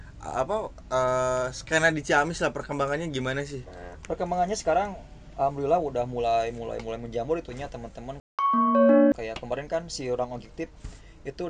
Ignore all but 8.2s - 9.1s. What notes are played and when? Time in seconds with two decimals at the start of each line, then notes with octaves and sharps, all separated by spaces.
8.39 C#6
8.53 A#3
8.75 C#5
8.89 D4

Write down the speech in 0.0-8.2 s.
apa eh, skena di Ciamis lah perkembangannya gimana sih? perkembangannya sekarang alhamdulillah udah mulai mulai mulai menjamur itunya teman-teman